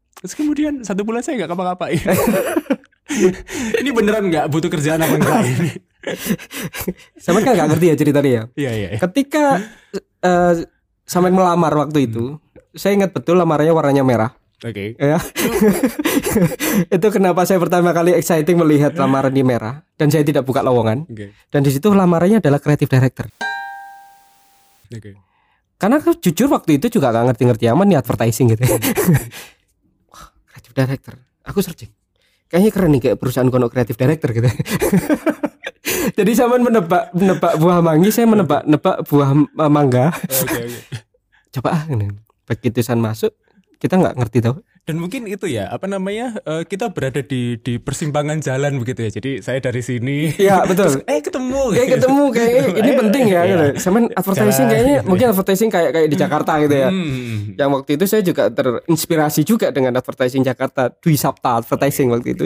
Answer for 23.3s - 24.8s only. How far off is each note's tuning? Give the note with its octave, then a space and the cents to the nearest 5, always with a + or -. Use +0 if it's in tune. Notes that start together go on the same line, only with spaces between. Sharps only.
G5 +20 A#5 -5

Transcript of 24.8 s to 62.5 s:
oke Karena jujur waktu itu juga gak ngerti-ngerti aman nih advertising gitu. Wah, creative director. Aku searching. Kayaknya keren nih kayak perusahaan kono creative director gitu. Jadi saya menebak menebak buah manggis, saya menebak nebak buah eh, mangga. oke oke Coba ah, begitu san masuk, kita nggak ngerti tau. dan mungkin itu ya apa namanya eh, kita berada di di persimpangan jalan begitu ya jadi saya dari sini Iya betul. eh ketemu Kayak ketemu kayak eh, ini Ayo, penting ya. iya. gitu. Sama advertising Jalan, kayaknya gitu mungkin advertising kayak kayak di Jakarta gitu ya. Hmm. Yang waktu itu saya juga terinspirasi juga dengan advertising Jakarta Dwi Sapta advertising waktu itu